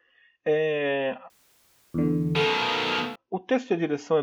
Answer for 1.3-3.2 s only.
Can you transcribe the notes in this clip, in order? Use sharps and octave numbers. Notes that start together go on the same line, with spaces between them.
E2 D3
B2 D#3 A3 F5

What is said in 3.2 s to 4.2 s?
O texto e a direção é